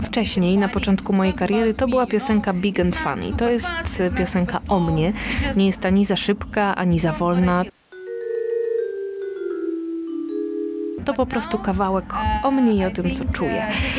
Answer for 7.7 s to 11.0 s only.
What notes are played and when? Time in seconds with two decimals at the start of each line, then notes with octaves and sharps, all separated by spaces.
7.92 F#4
8.07 A#4
8.21 A4
8.30 A#4
8.35 A4
8.50 A#4
8.64 A4
8.78 G4
9.22 F#4
9.36 F4
9.50 E4
10.07 D4
10.29 G#4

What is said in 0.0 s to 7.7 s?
Wcześniej, na początku mojej kariery, to była piosenka Big and Funny. To jest e, piosenka o mnie. Nie jest ani za szybka, ani za wolna.